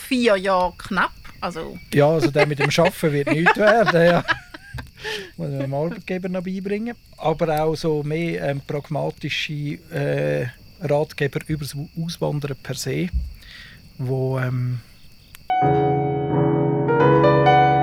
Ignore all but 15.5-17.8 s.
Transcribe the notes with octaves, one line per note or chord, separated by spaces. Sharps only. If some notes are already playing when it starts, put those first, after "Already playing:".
Already playing: F#5
E1 E2 C#3
E1 E2 C#3
A#4
C#2 C#3 E3 B4
D5
F#5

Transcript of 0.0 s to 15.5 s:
vier Jahre knapp. Also, Ja, also der mit dem Schaffen wird nichts werden. Ja. Muss man dem Arbeitgeber noch beibringen. Aber auch so mehr ähm, pragmatische äh, Ratgeber über das Auswandern per se, wo ähm,